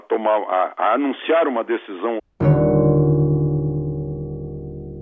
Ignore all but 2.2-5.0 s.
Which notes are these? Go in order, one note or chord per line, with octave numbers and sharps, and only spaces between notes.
D#1 D3 C#5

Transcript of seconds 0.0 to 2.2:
tomar, a, a anunciar uma decisão